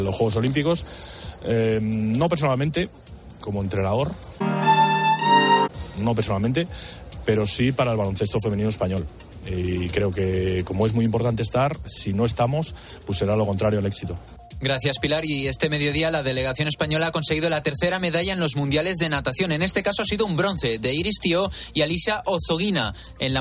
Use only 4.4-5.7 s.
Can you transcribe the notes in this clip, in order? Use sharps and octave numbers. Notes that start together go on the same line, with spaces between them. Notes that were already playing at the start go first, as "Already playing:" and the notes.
Already playing: D#3 G3 A#3
A5
D3 G3 C4 A#5